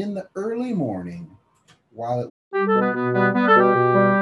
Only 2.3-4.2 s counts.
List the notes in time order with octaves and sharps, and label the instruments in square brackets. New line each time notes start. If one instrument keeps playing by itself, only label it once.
[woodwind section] G3 G4
A4
B2
B3
B2 B3
G3 B3
G3 B3
A4
B2
G4
B2
G3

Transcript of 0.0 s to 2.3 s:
in the early morning, while it